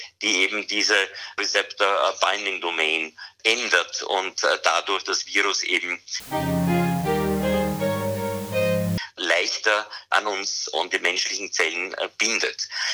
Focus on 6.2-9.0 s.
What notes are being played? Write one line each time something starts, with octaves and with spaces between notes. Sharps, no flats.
F2 C#3 F3 D#4 G4
F4 G#4
D#2 D#3 G3 G4 A#4
G#4 C5
G#2 G3 A#4 C#5
A#4 C#5
G#2 F3 C5 D#5